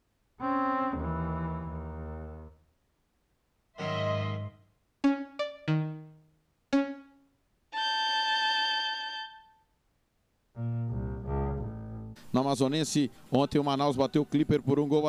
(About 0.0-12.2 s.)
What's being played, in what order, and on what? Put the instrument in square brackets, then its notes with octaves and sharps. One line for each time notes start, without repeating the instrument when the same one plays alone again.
[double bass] C4 C#4
D#2 E3
D#2
[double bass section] G#2 [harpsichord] D#3 F#3 C#4 [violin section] D#5 E5 C6
[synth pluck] C#4
D5
D#3
C#4
[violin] A5 G6
[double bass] A#2
C2
C#2
A1